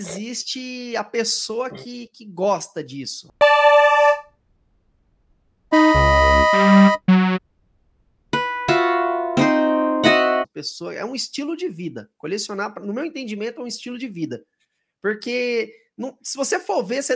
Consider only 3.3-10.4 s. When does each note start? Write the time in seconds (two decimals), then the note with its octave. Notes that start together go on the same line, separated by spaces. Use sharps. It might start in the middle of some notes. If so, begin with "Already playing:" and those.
3.41 D5 A5
5.72 D#4 D#5 B5
5.95 C#2
6.53 G3
7.08 F#3
8.33 B4
8.68 F4 F#4 E5
9.37 C4 D#4 C5
10.04 F#4 D#5 E5 F#5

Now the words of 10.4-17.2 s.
A pessoa é um estilo de vida. Colecionar, no meu entendimento, é um estilo de vida. Porque não, se você for ver, você